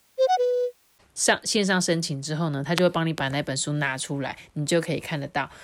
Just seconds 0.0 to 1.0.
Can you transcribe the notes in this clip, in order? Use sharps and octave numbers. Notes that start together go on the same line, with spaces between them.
C5
F#5
B4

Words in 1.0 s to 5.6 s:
上线上申请之后呢，他就会帮你把那本书拿出来，你就可以看得到。